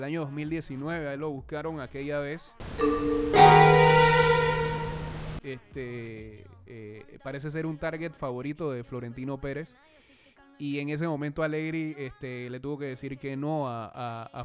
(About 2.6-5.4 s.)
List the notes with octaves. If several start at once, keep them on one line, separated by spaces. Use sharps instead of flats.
D4 A4 A#4
D#3 G#4 A#4 B4 F#5 G5 A#5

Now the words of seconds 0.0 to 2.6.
año 2019. Ahí lo buscaron aquella vez.